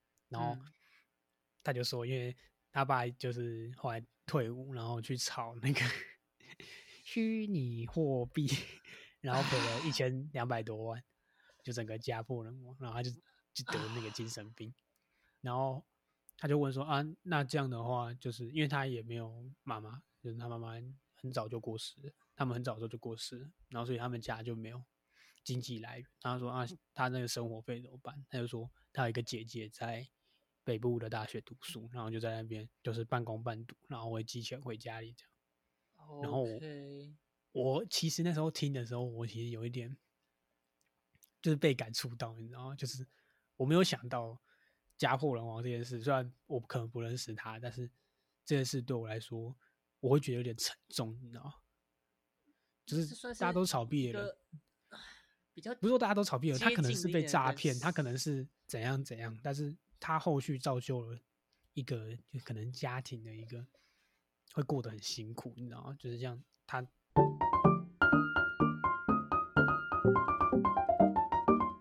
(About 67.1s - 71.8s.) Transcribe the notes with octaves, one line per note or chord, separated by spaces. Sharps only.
D3 F3 A3 D4 G4 A5
A#5
C6
D3 F3 A3 D4 G4 D6
F6
D#3 A#3 D4 D#6
F6
D#3 A#3 D4 D6
C6
D3 A3 C4 D#6
D#6
D3 A3 C4 F6
D#6
D#6
A#2 G3 C4 G4
C6
D6
D6
A#2 G3 C4 G4
C6
G5
F5
G3 A#3 D#4 F5
A5
A#5
G3 A#3 D#4 D6
C6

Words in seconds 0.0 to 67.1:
然后他就说，因为他爸就是后来退伍，然后去炒那个。虚拟货币，然后赔了一千两百多万，就整个家破人亡，然后他就就得那个精神病，然后他就问说啊，那这样的话，就是因为他也没有妈妈，就是他妈妈很早就过世了，他们很早的时候就过世了，然后所以他们家就没有经济来源。他说啊，他那个生活费怎么办？他就说他有一个姐姐在北部的大学读书，然后就在那边就是半工半读，然后会寄钱回家里这样。然后我其实那时候听的时候，我其实有一点就是被感触到，你知道吗？就是我没有想到家破人亡这件事，虽然我可能不认识他，但是这件事对我来说，我会觉得有点沉重，你知道吗？就是大家都是炒币的人，比较不是说大家都炒币了，他可能是被诈骗，他可能是怎样怎样，但是他后续造就了一个就可能家庭的一个会过得很辛苦，你知道吗？就是这样他